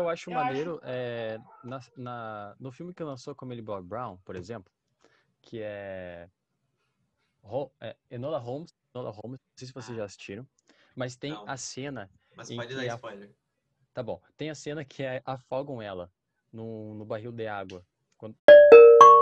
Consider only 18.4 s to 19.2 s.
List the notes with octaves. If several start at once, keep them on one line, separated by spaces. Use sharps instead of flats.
D5
A#4
C#6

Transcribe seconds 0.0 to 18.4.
eu acho eu maneiro acho... é. Na, na, no filme que lançou com ele Bob Brown, por exemplo, que é é, Enola Holmes, Enola Holmes, não sei se vocês já assistiram, mas tem não. a cena. Mas pode dar spoiler. Tá bom. Tem a cena que é, afogam ela no, no barril de água, quando,